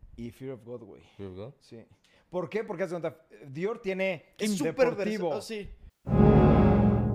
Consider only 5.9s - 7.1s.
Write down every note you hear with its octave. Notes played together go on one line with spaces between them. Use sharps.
G#1 D2 A#2 F#3 G#3